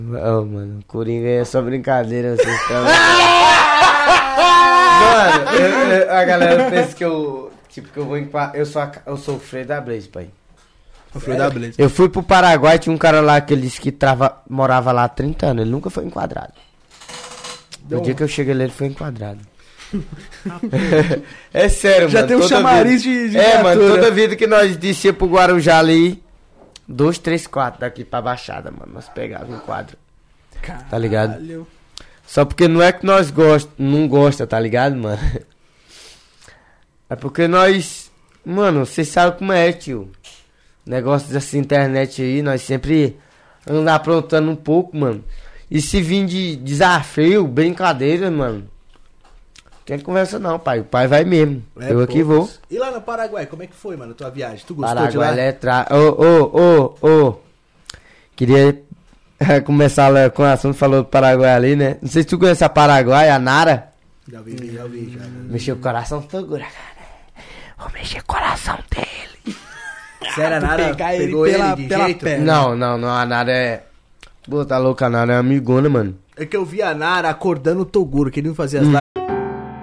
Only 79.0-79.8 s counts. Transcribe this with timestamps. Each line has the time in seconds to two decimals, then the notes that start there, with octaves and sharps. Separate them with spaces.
79.16 F#4
79.28 D2 C3 G3 G4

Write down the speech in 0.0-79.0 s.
Ô, mano, Coringa é só brincadeira, vocês estão. mano, eu- eu- a galera pensa que eu. Tipo, que eu vou em. Eu sou, a eu sou o Freio da Blaze, pai. O filho da Blaze. Eu fui pro Paraguai, tinha um cara lá que ele disse que trava, morava lá há 30 anos, ele nunca foi enquadrado. Deu No dia que eu cheguei lá, ele foi enquadrado. É sério, Já mano. tem um chamariz vida- de- de É, mano, toda vida que nós descia pro Guarujá ali, dois, três, quatro daqui pra Baixada, mano, nós pegávamos em quadro. Tá ligado? Caralho. Só porque não é que nós gost, não gosta, tá ligado, mano? É porque nós. Mano, vocês sabem como é, tio. Negócio dessa internet aí, nós sempre andamos aprontando um pouco, mano. E se vir de desafio, brincadeira, mano. Tem conversa não, pai. O pai vai mesmo. É, Eu aqui vou. E lá no Paraguai, como é que foi, mano, tua viagem? Tu gostou de Paraguai lá? letra. Ô, ô, ô, ô. Queria começar lá com o assunto, falou do Paraguai ali, né? Não sei se tu conhece a Paraguai, a Nara. Já vi, já vi, já. Mexeu com o coração todo, cara. Vou mexer o coração dele. Sério, a Nara pegar ele pegou pela- ele de pela jeito? perna. Não, não, não, a Nara é. Pô, tá louca, a Nara é amigona, mano. É que eu vi a Nara acordando o Toguro, que ele não fazia as Uhum.